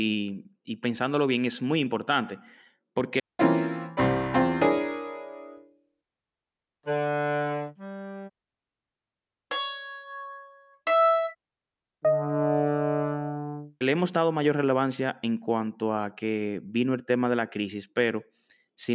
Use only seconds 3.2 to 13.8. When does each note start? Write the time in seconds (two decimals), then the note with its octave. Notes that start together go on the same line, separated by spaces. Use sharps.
3.39 E3 A#3 C4 C#4 E4 F4
3.97 C2 G2 G3 C4 D5 B5
4.34 E2 C4 F4 C6
4.61 D4 E4 G#4 A#4 C#5
6.87 D3
7.78 G3
9.51 C#5
10.87 E5
12.05 D3 D#5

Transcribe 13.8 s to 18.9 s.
le hemos dado mayor relevancia en cuanto a que vino el tema de la crisis, pero si